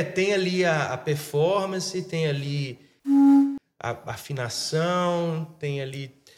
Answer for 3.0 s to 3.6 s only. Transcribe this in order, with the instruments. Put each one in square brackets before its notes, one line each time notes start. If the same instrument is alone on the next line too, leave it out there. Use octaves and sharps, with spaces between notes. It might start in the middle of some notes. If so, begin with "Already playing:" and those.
[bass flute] C#4